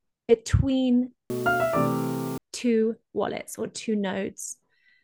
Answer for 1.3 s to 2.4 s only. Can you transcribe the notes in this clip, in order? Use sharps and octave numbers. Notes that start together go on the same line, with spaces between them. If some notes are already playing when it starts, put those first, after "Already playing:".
Already playing: B2 A3
F5 F6
E5 E6
C3 E3 A3 D5 D6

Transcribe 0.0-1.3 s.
between